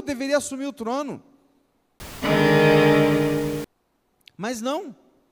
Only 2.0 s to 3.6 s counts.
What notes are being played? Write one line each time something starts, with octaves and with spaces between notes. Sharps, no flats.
D3 D#3 G#3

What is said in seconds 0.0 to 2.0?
deveria assumir o trono.